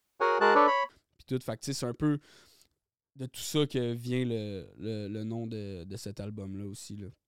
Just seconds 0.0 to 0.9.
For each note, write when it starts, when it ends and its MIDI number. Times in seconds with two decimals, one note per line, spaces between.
0.21 0.38 66
0.21 0.38 68
0.21 0.38 70
0.21 0.38 73
0.21 0.38 78
0.21 0.38 80
0.41 0.54 56
0.41 0.54 66
0.41 0.54 68
0.41 0.54 70
0.41 0.54 81
0.41 0.54 90
0.55 0.67 62
0.55 0.67 69
0.55 0.67 71
0.55 0.67 73
0.55 0.67 74
0.67 0.83 73
0.67 0.83 83